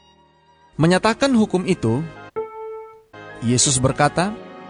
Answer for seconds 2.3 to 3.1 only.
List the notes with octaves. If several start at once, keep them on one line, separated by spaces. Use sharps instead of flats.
A4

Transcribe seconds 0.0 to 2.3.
Menyatakan hukum itu,